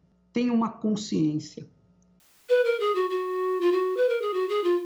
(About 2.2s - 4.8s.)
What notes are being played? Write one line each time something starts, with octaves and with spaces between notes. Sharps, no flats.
B4
A#4
G#4
F#4
F#4
F4
F#4
B4
A#4
G#4
F#4
G#4
F4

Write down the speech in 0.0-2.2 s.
tem uma consciência.